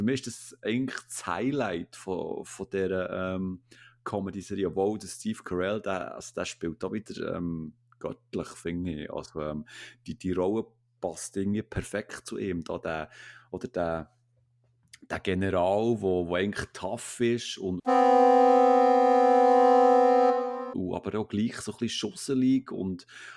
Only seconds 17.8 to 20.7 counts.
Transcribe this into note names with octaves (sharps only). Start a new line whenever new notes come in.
B3 C4